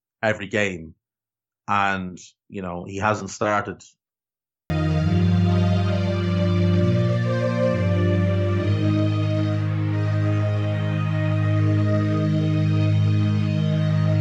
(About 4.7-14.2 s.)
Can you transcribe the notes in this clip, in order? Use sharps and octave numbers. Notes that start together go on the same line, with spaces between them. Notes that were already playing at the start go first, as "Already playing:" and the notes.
Already playing: F2 D#3 D#5 F5
G2 F3
D#5
G2 F3 D5
D5
A#2 F3
C5
G2 F3 D5
D5
G#2 D#3 D#5
G#2 D#3
D#5